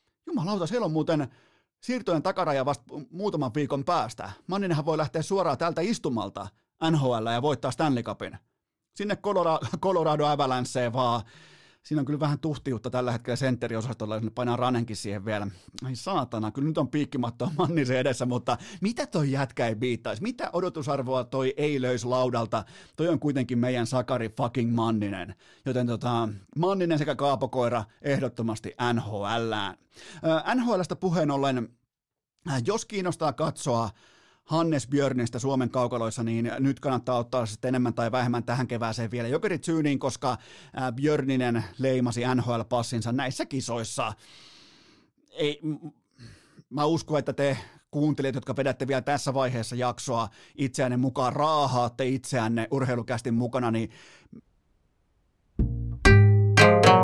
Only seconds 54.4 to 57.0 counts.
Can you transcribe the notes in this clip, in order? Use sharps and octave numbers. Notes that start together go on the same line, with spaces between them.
A#1
G#2 E4 G4
F3 G#3 G4
A#2 F#3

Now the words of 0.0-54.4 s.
jumalauta, siellä on muuten siirtojen takaraja vasta muutaman viikon päästä. Manninenhan voi lähteä suoraan tältä istumalta NHL ja voittaa Stanley Cupin. Sinne Colorado, Colorado Avalanceen vaan siinä on kyllä vähän tuhtiutta tällä hetkellä sentteriosastolla, jos ne painaa ranenkin siihen vielä. Ai saatana, kyllä nyt on piikkimatto Mannisen edessä, mutta mitä toi jätkä ei biittaisi? Mitä odotusarvoa toi ei löys laudalta? Toi on kuitenkin meidän Sakari fucking Manninen. Joten tota, Manninen sekä Kaapokoira ehdottomasti NHLään. NHLstä puheen ollen, jos kiinnostaa katsoa Hannes Björnistä Suomen kaukaloissa, niin nyt kannattaa ottaa sitten enemmän tai vähemmän tähän kevääseen vielä jokerit syyniin, koska Björninen leimasi NHL-passinsa näissä kisoissa. Ei, mä uskon, että te kuuntelijat, jotka vedätte vielä tässä vaiheessa jaksoa itseänne mukaan, raahaatte itseänne urheilukästin mukana, niin